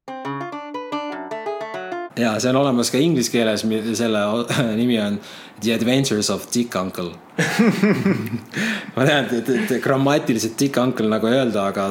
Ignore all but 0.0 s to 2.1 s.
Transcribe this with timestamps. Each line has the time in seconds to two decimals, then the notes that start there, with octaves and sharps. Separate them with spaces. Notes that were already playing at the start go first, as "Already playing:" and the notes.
0.08 C4
0.25 C#3
0.41 F4
0.52 D4
0.74 B4
0.92 D4
1.12 F#2
1.31 A3
1.46 G#4
1.61 A3
1.74 F#3
1.92 F4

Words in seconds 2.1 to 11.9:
ja see on olemas ka inglise keeles, selle nimi on The Adventures of Dick Uncle ma tean, et, et, grammatiliselt Dick Uncle nagu ei öelda, aga